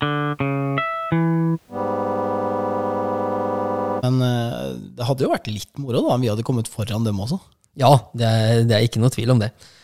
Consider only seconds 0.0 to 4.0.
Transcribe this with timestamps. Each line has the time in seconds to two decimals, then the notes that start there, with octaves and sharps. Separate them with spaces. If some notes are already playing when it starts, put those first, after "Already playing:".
0.02 D3
0.40 C#3
0.78 E5
1.12 E3
1.70 G#2 G3 B3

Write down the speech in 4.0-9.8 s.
Men eh, det hadde jo vært litt moro da, om vi hadde kommet foran dem også. Ja, det er, det er ikke noe tvil om det.